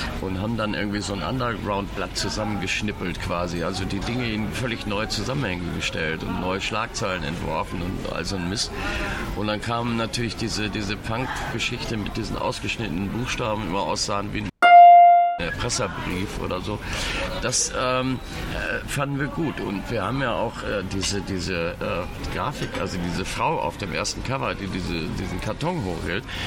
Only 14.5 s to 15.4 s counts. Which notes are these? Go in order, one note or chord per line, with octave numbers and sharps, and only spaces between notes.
F5